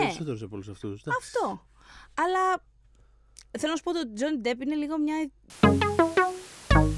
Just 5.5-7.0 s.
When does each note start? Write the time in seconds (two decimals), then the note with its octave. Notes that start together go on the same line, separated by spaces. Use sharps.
5.63 F#2 C#3 G#3 G#4
5.81 G#4
5.99 E4
6.17 F#4
6.70 G#1 C#5
6.75 D#3